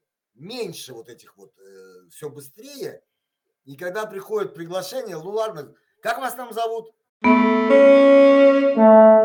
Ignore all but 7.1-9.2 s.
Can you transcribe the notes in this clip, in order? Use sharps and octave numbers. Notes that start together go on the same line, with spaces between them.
A3 B3
C#4
A3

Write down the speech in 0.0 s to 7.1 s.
меньше вот этих вот, э, все быстрее. И когда приходит приглашение, ну ладно, как вас там зовут?